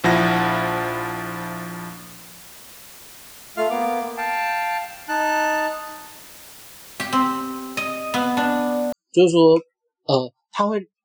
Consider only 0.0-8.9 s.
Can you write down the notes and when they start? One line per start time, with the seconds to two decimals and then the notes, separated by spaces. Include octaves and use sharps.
0.04 A#1 F3 E4 F#5 A#6
3.57 A3 F4 F5 F6
3.70 A#3 B3 D6
4.17 F5 G5 A5
5.09 D#4 A5 F#6
7.00 G4
7.13 C4
7.77 D#5
8.14 B3
8.37 D4